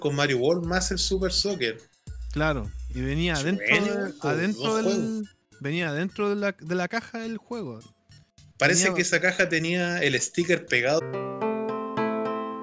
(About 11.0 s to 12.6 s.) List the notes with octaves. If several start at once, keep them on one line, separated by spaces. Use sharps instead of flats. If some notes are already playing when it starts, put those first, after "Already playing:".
Already playing: C3 A#4
G3
A3
C4
A3 E4
C4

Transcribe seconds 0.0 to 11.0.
con Mario World más el Super Soccer. Claro, y venía adentro, de- adentro del, venía adentro de la, de la caja del juego. Parece que esa caja tenía el sticker pegado